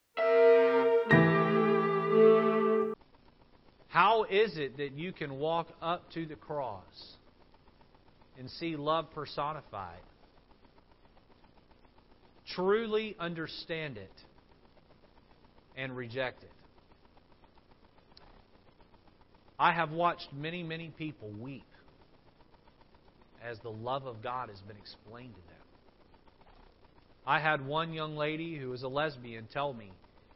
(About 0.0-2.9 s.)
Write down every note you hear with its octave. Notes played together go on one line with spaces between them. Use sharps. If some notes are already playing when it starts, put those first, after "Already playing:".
C3 A#4 E5
E3 A3 G4 A#6
A3